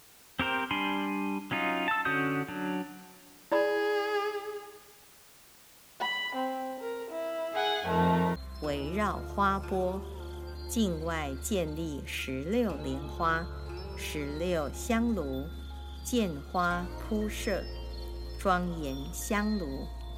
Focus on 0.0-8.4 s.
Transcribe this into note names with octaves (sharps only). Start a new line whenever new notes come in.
C4 G4 A#4 C5
G3 D4 G#5 B5 C6
F#3 C#4 D#4 F4
A5 E6
D3 C#4 F#4 D#6 G6
F#3 D4
E4 G#4 D5 B5
B5
C4
A#4
E4
G#4 F#5 G#5
F2 A3 D#4 A#4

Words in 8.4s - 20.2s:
围绕花钵。境外建立十六莲花，十六香炉，见花铺设，庄严香炉，